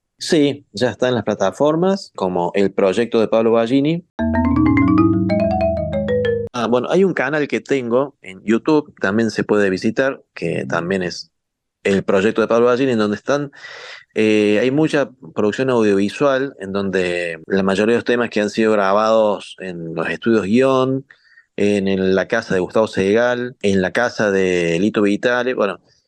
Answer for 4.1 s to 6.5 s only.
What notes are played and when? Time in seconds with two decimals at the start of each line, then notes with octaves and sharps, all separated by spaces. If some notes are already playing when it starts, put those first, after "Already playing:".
4.19 E2 A#3
4.34 E2 B3
4.45 C#4
4.51 B2
4.56 D#4
4.66 G#2 C#4
4.77 C#4
4.82 F#3
4.88 D#4
4.97 G#2 E4
5.14 F#3
5.29 G#3 D#5
5.40 E5
5.45 E2
5.51 F#5
5.61 E2 E5
5.77 D#3 D#5
5.93 G#3 C#5
6.08 G#2 B4
6.25 A#4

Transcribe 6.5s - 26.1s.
Ah, bueno, hay un canal que tengo en YouTube, también se puede visitar, que también es el proyecto de Pablo Ballini, en donde están, eh, hay mucha producción audiovisual, en donde la mayoría de los temas que han sido grabados en los estudios guion, en, la casa de Gustavo Segal, en la casa de Lito Vitale, bueno,